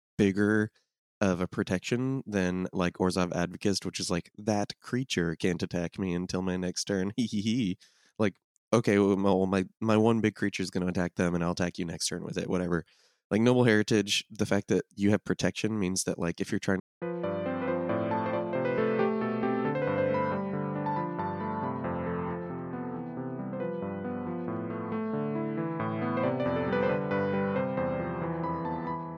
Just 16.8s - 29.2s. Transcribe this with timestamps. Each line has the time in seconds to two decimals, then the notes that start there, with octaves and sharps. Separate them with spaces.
17.02 F3 B4
17.23 G2 D5
17.46 C4 C5
17.62 B4
17.68 F3 C5
17.89 A2 D5
18.11 A3 A5
18.26 C5
18.33 F3 D5
18.53 C3 C5
18.65 B4
18.78 A3 A4
18.99 A3 G4
19.21 B2 A4
19.43 C4 G4
19.65 D3 A4
19.75 C5
19.82 B4
19.87 G2
19.98 C5
20.09 A3 B5
20.32 G3
20.53 D3
20.75 D4
20.86 A5
20.96 F3 B5
21.18 G2 A5
21.40 A3 B5
21.63 C3 B5
21.84 F2 C5
22.06 F3 A4
22.28 F3
22.50 C3
22.73 B3
22.94 E3
23.17 C3
23.39 G3
23.53 C5
23.60 F3 B4
23.82 G2
24.04 B3
24.27 F3
24.48 A2
24.70 A3
24.92 A3
25.13 D3
25.35 E4
25.57 E3
25.80 A2
26.02 B3
26.17 C5
26.23 C3 D5
26.40 D5
26.46 F2
26.56 A4
26.68 G3 B4
26.83 C5
26.89 D3 B4
27.11 G2 B4
27.33 G3 B4
27.55 C3 C5
27.77 E2 C5
28.00 F3
28.22 E3
28.43 F2 B5
28.65 B3 A5
28.86 E3 B5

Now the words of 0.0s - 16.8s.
bigger of a protection than like Orzhov Advokist, which is like that creature can't attack me until my next turn. Hee hee hee. Okay, well my my one big creature is going to attack them, and I'll attack you next turn with it. Whatever. Like noble heritage, the fact that you have protection means that like if you're trying